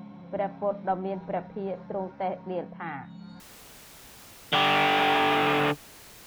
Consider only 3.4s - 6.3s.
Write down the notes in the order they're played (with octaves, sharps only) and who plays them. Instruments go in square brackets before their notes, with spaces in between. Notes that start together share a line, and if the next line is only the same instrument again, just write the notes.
[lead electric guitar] D3 G4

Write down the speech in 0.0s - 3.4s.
ព្រះពុទ្ធដ៏មានព្រះភិក្ខទ្រង់តេះលាលថា